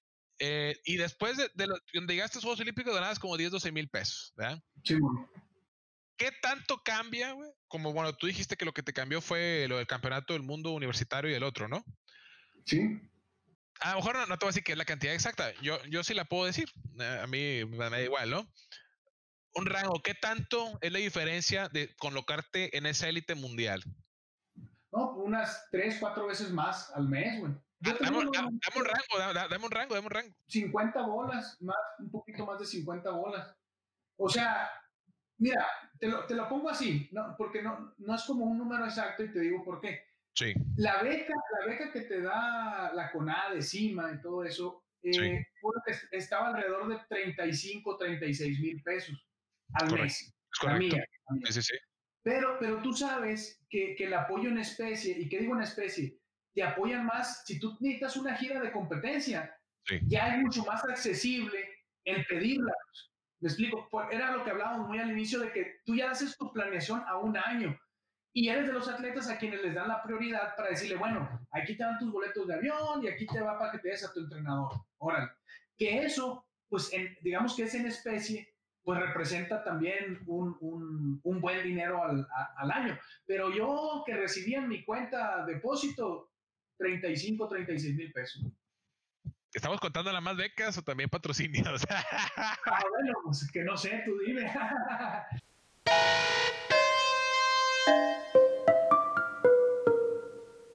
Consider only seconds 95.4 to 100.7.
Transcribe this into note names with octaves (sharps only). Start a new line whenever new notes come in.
A#4 B4 E5 G#5
C5 C#5 D#5
D4 D#5 E5
C5
E5
D6
F6
B4
A#4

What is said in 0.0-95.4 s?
eh, y después de, de lo- donde llegaste a los Juegos Olímpicos, ganabas como 10, 12 mil pesos, ¿verdad? Sí, bueno. ¿Qué tanto cambia, güey? Como, bueno, tú dijiste que lo que te cambió fue lo del campeonato del mundo universitario y el otro, ¿no? Sí. A lo mejor no, no te voy a decir que es la cantidad exacta. Yo, yo sí la puedo decir. Eh, A mí me, da igual, ¿no? Un rango, ¿qué tanto es la diferencia de colocarte en esa élite mundial? No, unas tres, cuatro veces más al mes, güey. Ah, Dame, tengo dame- dame un rango, dame, dame un rango, dame un rango. 50 bolas, más, un poquito más de 50 bolas. O sea, mira, te lo, te lo pongo así, ¿no? porque no, no es como un número exacto y te digo por qué. Sí, La beca, la beca que te da la CONADE, CIMA y todo eso, eh, Sí. bueno, es- estaba alrededor de 35, 36 mil pesos al Correcto. mes. correcto. mía, mía. Sí, sí. Pero, pero tú sabes que, que el apoyo en especie, ¿y qué digo en especie? Te apoyan más, si tú necesitas una gira de competencia, ya es mucho más accesible el pedirla. Me explico, era lo que hablábamos muy al inicio de que tú ya haces tu planeación a un año y eres de los atletas a quienes les dan la prioridad para decirle, bueno, aquí te dan tus boletos de avión y aquí te va para que te des a tu entrenador. Órale. Que eso, pues digamos que es en especie, pues representa también un, un- buen dinero al, al año. Pero yo que recibía en mi cuenta depósito 35, 36 mil pesos. ¿Estamos contando nada más becas o también patrocinios? Ah, bueno, pues que no sé, tú dime.